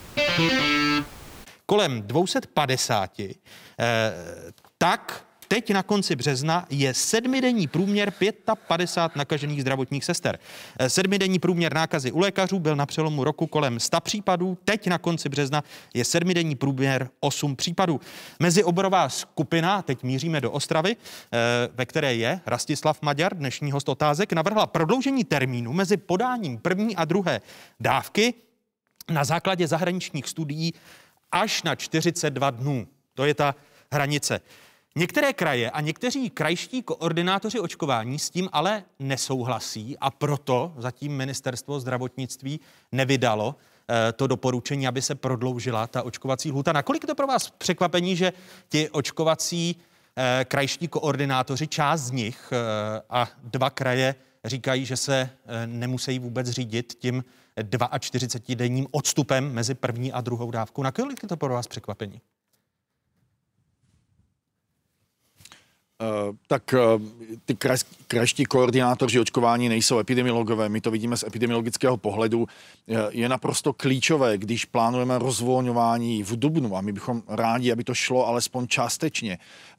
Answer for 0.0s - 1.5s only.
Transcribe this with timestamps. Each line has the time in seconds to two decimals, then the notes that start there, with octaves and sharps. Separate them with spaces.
0.18 D4
0.29 F3
0.39 E3
0.49 C4
0.59 D3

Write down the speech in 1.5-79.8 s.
kolem 250, eh, tak teď na konci března je sedmidenní průměr 55 nakažených zdravotních sester. Eh, sedmidenní průměr nákazy u lékařů byl na přelomu roku kolem 100 případů, teď na konci března je sedmidenní průměr 8 případů. Mezioborová skupina, teď míříme do Ostravy, eh, ve které je Rastislav Maďar, dnešní host otázek, navrhla prodloužení termínu mezi podáním první a druhé dávky na základě zahraničních studií až na 42 dnů. To je ta hranice. Některé kraje a někteří krajští koordinátoři očkování s tím ale nesouhlasí a proto zatím ministerstvo zdravotnictví nevydalo eh, to doporučení, aby se prodloužila ta očkovací lhuta. Nakolik je to pro vás překvapení, že ti očkovací eh, krajští koordinátoři, část z nich eh, a dva kraje říkají, že se nemusí vůbec řídit tím 42-denním odstupem mezi první a druhou dávkou. Nakolik je to pro vás překvapení? Tak uh, ty krajští koordinátoři očkování nejsou epidemiologové, my to vidíme z epidemiologického pohledu. Je naprosto klíčové, když plánujeme rozvolňování v Dubnu a my bychom rádi, aby to šlo alespoň částečně,